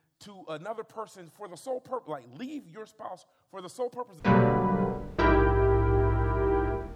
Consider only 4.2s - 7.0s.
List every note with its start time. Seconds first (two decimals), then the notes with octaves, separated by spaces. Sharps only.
4.24 B2 D3 F#3 G3 A#3 B4
5.18 A#1 G#2 E4 G4 A#4 G5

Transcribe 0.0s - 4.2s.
to another person for the sole purpose, like leave your spouse for the sole purpose